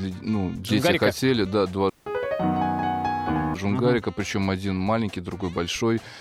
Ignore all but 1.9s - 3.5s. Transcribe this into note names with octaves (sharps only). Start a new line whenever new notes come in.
G#4
B4
C#5
D#5
F#2 D#3 B3 F#5
F#5
G#5
G#5
F#5
G#5
D#2 D#3 B3 F#5
G#5